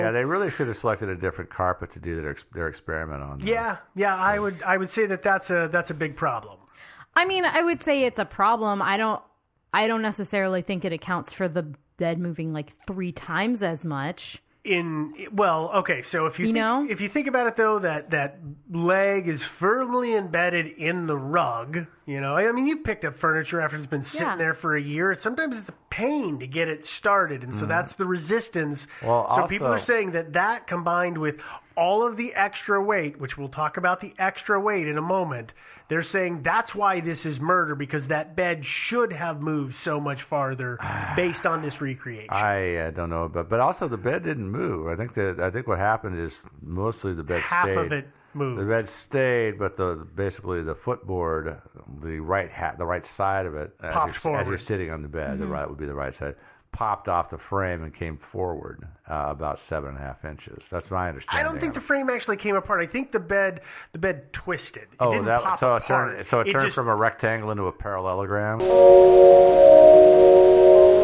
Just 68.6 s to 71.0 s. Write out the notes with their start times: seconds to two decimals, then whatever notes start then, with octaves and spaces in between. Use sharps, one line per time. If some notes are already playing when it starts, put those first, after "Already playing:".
Already playing: F#3 D#4
68.70 A#3
68.90 F#3
69.10 A#3
69.31 F#3
69.51 D#4
69.72 D#4
69.93 F#3
70.13 A#3
70.34 F#3
70.54 D#4
70.75 G#3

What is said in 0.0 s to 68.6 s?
Yeah, they really should have selected a different carpet to do their their experiment on. though. yeah, yeah, I would I would say that that's a that's a big problem. I mean, I would say it's a problem. I don't. I don't necessarily think it accounts for the bed moving like three times as much. In well okay so if you, You think, know? if you think about it though that that leg is firmly embedded in the rug you know i mean you've picked up furniture after it's been sitting Yeah. there for a year sometimes it's a pain to get it started and so mm-hmm. that's the resistance. Well, so people are saying that that combined with all of the extra weight which we'll talk about the extra weight in a moment they're saying that's why this is murder because that bed should have moved so much farther based on this recreation I uh, don't know, but but also the bed didn't move. I think that I think what happened is mostly the bed stayed. half stayed. of it moved The bed stayed, but the basically the footboard, the right hat, the right side of it, as Popped you're, as you're sitting on the bed, the right would be the right side, popped off the frame and came forward uh, about seven and a half inches. That's my understanding. I don't think the frame actually came apart. I think the bed the bed twisted. It Oh, didn't that pop so it apart. turned so it, turned just- from a rectangle into a parallelogram.